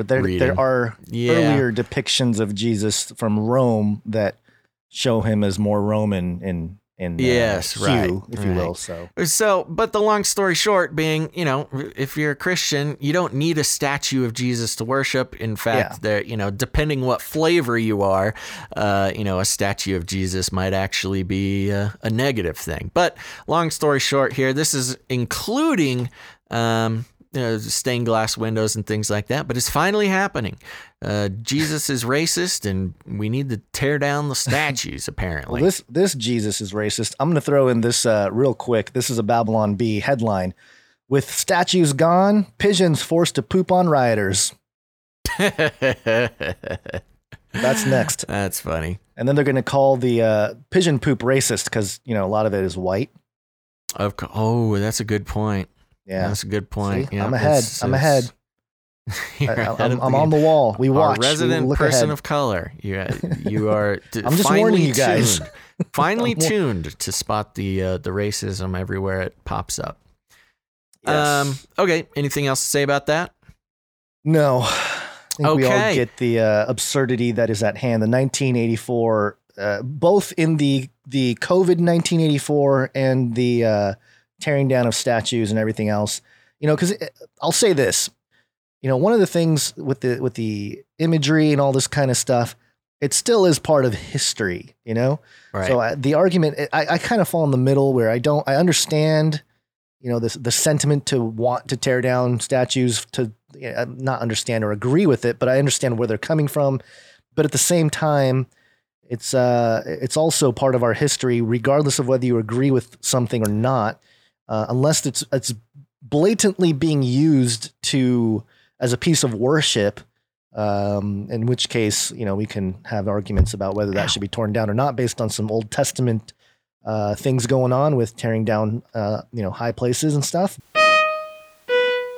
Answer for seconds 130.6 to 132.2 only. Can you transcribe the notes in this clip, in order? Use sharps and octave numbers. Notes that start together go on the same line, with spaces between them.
D#5
B4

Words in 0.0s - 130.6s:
There, reading. there are Yeah. earlier depictions of Jesus from Rome that show him as more Roman in in uh, Yes, right, if you right. will. So So, but the long story short being, you know, if you're a Christian, you don't need a statue of Jesus to worship. In fact, Yeah. there, you know, depending what flavor you are, uh, you know, a statue of Jesus might actually be uh, a negative thing. But long story short, here, this is including. Um, you know, stained glass windows and things like that, but it's finally happening. Uh, Jesus is racist, and we need to tear down the statues. Apparently, well, this this Jesus is racist. I'm going to throw in this uh, real quick. This is a Babylon Bee headline: With statues gone, pigeons forced to poop on rioters. That's next. That's funny. And then they're going to call the uh, pigeon poop racist because you know a lot of it is white. Of co- oh, that's a good point. Yeah, That's a good point. See? Yeah, I'm ahead. it's- I'm ahead. I, am I'm on the wall. We watch. Our We resident look person ahead. of color. You, you are d- I'm just warning you guys. tuned, finely tuned to spot the uh, the racism everywhere it pops up. Yes. Um. Okay. Anything else to say about that? No. I think we all Okay. get the uh, absurdity that is at hand. The 1984, uh, both in the the COVID 1984 and the uh, tearing down of statues and everything else. You know, because I'll say this. You know, one of the things with the with the imagery and all this kind of stuff, it still is part of history. You know, Right. so I, the argument, I, I kind of fall in the middle where I don't, I understand, you know, this the sentiment to want to tear down statues to you know, not understand or agree with it, but I understand where they're coming from. But at the same time, it's uh, it's also part of our history, regardless of whether you agree with something or not, uh, unless it's it's blatantly being used to as a piece of worship. Um, in which case, you know, we can have arguments about whether that should be torn down or not, based on some Old Testament uh, things going on with tearing down, uh, you know, high places and stuff.